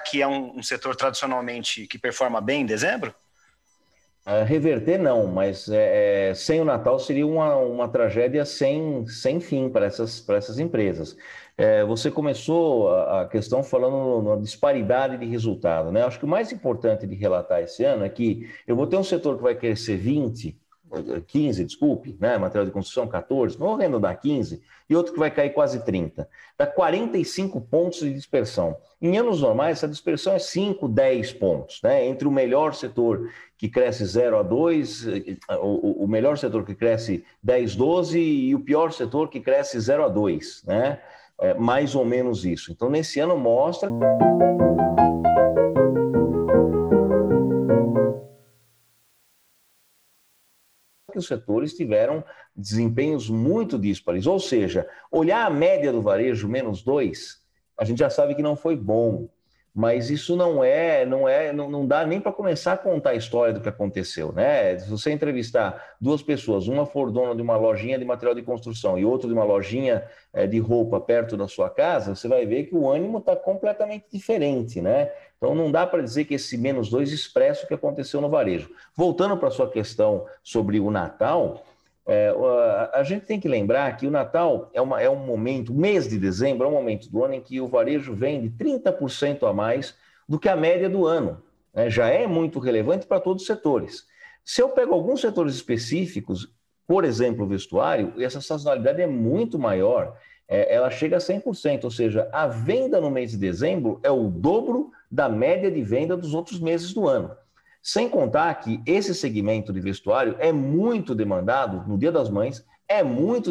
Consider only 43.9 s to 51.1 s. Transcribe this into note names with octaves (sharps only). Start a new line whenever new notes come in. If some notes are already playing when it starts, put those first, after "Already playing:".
Already playing: A#2 A#3
C5 E5
F3 E5 G5
C#5 F5
E2 C5 E5
E5 G5
E2 F5 G#5
F5
E3 C5 E5
A#4 C#5
C3 G#4 C5
A#4
E2 A#4
G#4
C5
E2 A#4
G#4
G3 A#4
G#4 C5
C3 A#4
A#4
A#2 A#4 C#5
G#4 C5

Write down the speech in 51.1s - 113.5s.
que os setores tiveram desempenhos muito díspares. Ou seja, olhar a média do varejo, menos 2, a gente já sabe que não foi bom. Mas isso não é, não é, não, não dá nem para começar a contar a história do que aconteceu, né? Se você entrevistar duas pessoas, uma for dona de uma lojinha de material de construção e outra de uma lojinha é, de roupa perto da sua casa, você vai ver que o ânimo está completamente diferente, né? Então não dá para dizer que esse menos dois expressa o que aconteceu no varejo. Voltando para a sua questão sobre o Natal, é, a, gente tem que lembrar que o Natal é, uma, é um momento, o mês de dezembro é um momento do ano em que o varejo vende 30% a mais do que a média do ano. Né? Já é muito relevante para todos os setores. Se eu pego alguns setores específicos, por exemplo, o vestuário, essa sazonalidade é muito maior, é, ela chega a 100%, ou seja, a venda no mês de dezembro é o dobro da média de venda dos outros meses do ano. Sem contar que esse segmento de vestuário é muito demandado no Dia das Mães, é muito